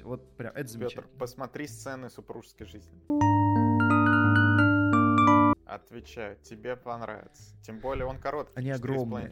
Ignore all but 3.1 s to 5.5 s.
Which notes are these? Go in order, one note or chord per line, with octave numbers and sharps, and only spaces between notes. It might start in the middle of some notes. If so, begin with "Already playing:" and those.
Already playing: D4
G#2 A#5
A#3
F6
D4 D#6
F#6
F6
G#2
F#6
D4 F6
A#3 D6
D6
D4 B5